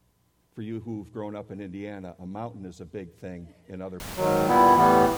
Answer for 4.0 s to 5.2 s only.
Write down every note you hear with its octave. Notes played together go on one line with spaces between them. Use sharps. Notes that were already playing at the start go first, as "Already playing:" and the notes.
G#2 D#3 F#3
A#2 G3 B3 E4
A2 E3 G3 B3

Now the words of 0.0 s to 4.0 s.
For you who've grown up in Indiana, a mountain is a big thing in other